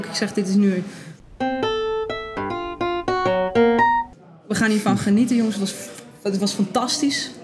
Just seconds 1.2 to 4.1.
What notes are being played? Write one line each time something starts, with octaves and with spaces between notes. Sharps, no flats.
C4
A4
E5
G2
F4
F4
F#4
F#3
A#3
A#5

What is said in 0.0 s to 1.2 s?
Ik zeg, dit is nu.